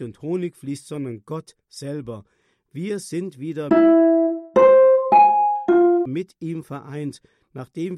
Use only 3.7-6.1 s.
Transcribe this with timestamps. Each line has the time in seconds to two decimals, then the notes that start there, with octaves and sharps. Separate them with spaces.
3.71 E4
4.56 C5
5.12 G#5
5.68 F4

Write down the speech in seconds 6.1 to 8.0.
mit ihm vereint, nachdem